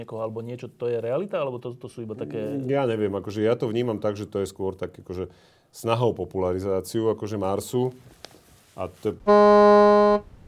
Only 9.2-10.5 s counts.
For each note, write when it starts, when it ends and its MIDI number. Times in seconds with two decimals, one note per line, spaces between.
9.27 10.15 56